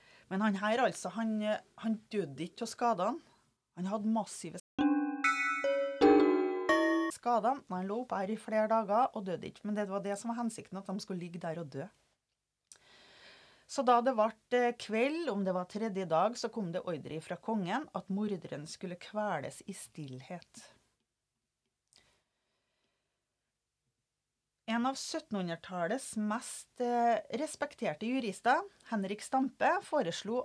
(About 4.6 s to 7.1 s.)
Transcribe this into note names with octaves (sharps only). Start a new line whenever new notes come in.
C#4 D4
E6 F#6 B6 C#7 D#7
C#5
D4 D#4 F#4 G#4 A#4 G5
F#4
E4 D#5 C#6 A#6